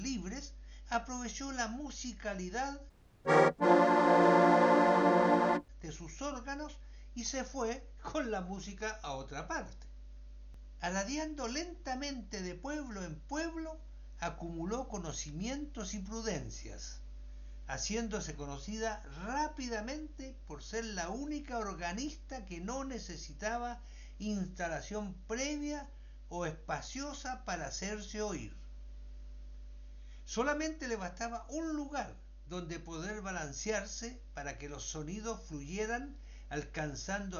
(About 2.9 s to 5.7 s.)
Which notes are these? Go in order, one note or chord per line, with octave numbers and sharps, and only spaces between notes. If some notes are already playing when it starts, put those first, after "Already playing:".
D#3 F3 B3 G4 A#4 C#5
F3 F#3 A#3 D4 F4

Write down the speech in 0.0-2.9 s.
libres, aprovechó la musicalidad